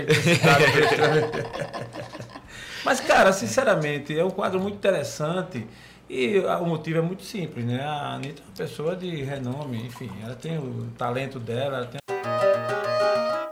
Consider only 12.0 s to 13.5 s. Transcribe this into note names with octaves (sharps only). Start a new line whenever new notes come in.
G3 B3
A#2 D#5
G3 B3
A#2
G#3 C#4 G4
A#2 D#5
G#3 C#4 G4
A#3
C#4 E4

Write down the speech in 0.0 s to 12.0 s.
intensidade. Mas, cara, sinceramente, é um quadro muito interessante. E o motivo é muito simples, né? A Anitta é uma pessoa de renome, enfim, ela tem o talento dela, ela tem